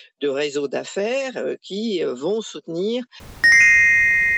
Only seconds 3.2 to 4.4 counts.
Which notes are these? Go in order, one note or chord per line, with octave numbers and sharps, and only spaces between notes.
A#6
C7
D#7